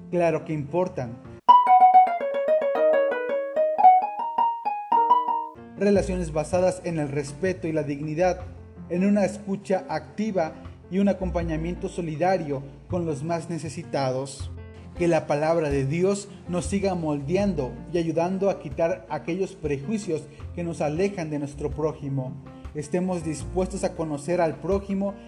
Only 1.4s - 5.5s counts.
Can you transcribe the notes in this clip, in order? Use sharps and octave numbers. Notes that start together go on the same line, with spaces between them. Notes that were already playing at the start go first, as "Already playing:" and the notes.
B5
F#5
F#5
F#5
F5
C#5
C#5
D#5
C#5
D#4 A#4 D#5
C#5
B4
C#5
D#5
G#5
F#5
G#5
A#5
A#5
G#5
D#4 A#4 A#5
B5
A#5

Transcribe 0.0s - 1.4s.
claro que importan